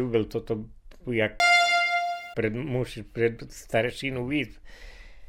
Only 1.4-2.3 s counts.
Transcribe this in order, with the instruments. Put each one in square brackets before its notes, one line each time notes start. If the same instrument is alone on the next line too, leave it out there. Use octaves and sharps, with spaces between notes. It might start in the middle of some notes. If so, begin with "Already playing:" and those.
Already playing: [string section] F5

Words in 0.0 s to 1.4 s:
ljubil to, to jak